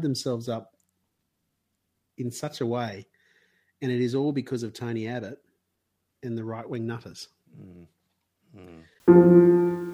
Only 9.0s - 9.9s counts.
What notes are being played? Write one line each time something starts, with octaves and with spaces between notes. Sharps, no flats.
F3